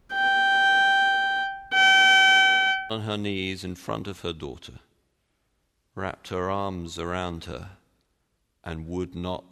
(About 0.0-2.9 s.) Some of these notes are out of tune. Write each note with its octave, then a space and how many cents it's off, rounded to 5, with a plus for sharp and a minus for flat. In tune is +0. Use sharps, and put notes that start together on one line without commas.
G5 -5
G5 -35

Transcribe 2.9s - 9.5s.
on her knees in front of her daughter, wrapped her arms around her, and would not